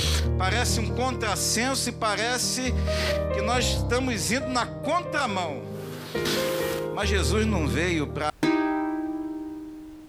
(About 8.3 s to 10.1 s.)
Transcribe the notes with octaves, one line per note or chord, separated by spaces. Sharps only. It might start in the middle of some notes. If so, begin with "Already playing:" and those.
D#4 E4 G4